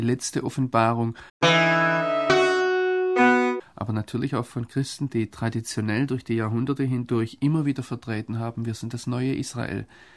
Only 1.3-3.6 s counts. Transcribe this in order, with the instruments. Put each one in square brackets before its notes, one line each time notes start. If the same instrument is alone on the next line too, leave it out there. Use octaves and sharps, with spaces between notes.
[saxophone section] D3 D#4 E5 [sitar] E3
[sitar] F#4
[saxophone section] B3